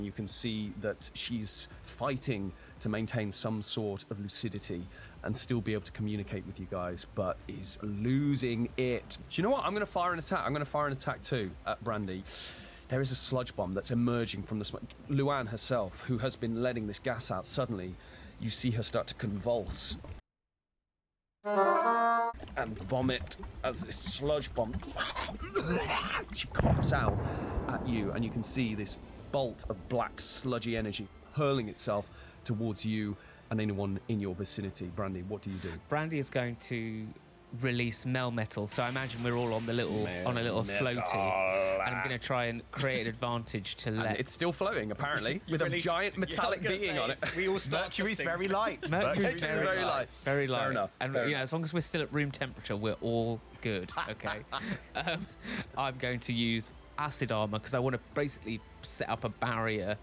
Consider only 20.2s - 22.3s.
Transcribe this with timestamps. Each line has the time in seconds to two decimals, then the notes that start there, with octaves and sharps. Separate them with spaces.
21.45 G#3
21.55 G3
21.65 F4
21.74 E4
21.84 A#3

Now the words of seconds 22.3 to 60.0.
and vomit as this sludge bomb she coughs out at you, and you can see this bolt of black sludgy energy hurling itself towards you and anyone in your vicinity. Brandy, what do you do? Brandy is going to release Melmetal. So I imagine we're all on the little on a little floaty, and I'm going to try and create an advantage to And let. it's still floating, apparently, with a giant Yeah, I was metallic gonna being on it. it's- We all start Mercury's very light. Mercury's Mercury's very, very light. light. Very light. Fair enough, And fair you know, enough. as long as we're still at room temperature, we're all good. Okay. um, I'm going to use acid armor because I want to basically set up a barrier